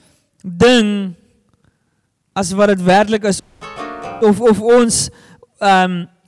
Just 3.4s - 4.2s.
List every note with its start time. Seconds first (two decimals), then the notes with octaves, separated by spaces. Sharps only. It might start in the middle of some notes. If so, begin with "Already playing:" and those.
3.61 G#3 A4 C#5
3.76 F#3 A3 A#3 D4 D#4 F#4
4.02 A2 F3 G3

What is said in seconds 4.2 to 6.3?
Of of ons ehm um,